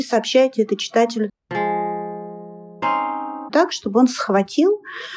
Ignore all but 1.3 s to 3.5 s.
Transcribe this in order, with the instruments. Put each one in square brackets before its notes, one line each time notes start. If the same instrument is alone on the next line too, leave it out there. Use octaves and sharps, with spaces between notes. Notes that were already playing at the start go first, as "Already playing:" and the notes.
[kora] F3 G#3
C4 C#4 D#4 C5